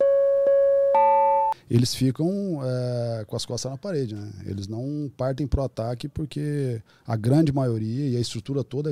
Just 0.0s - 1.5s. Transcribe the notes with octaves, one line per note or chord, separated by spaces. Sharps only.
C#5
C#5
A5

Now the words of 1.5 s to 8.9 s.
eles ficam é, com as costas na parede. Né? Eles não partem para o ataque porque a grande maioria e a estrutura toda é